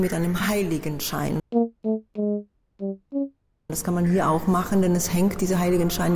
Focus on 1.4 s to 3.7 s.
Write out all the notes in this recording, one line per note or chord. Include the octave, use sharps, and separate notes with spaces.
A#3
A3
G#3
G3
C#4